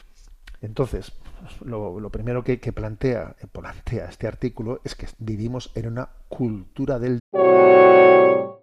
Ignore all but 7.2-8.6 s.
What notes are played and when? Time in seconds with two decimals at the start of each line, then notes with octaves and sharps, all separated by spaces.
7.35 A2 C3 G3 F#4 C#5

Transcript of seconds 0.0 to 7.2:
Entonces, lo, primero que, plantea, eh, plantea este artículo es que vivimos en una cultura del